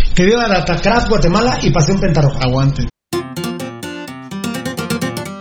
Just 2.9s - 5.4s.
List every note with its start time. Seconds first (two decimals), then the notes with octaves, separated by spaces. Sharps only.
3.13 C3 F4
3.37 F3
3.44 A#3
3.60 A#2 C4
3.83 F3 D4
4.08 C3
4.31 G3
4.44 A#3
4.54 A#2 C4
4.65 C4
4.77 F3 A#3
4.90 A#3
5.01 A#2 C4
5.17 D4
5.25 G3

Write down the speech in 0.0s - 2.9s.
Que viva la Tacraz, Guatemala y Pasión Pentarroja. Aguante.